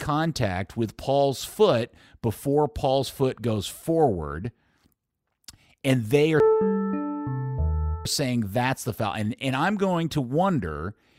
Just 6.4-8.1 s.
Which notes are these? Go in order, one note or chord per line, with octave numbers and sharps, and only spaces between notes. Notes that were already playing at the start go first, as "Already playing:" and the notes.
Already playing: A4
G3
D4
C3
D#2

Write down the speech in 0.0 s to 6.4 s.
contact with Paul's foot before Paul's foot goes forward. And they are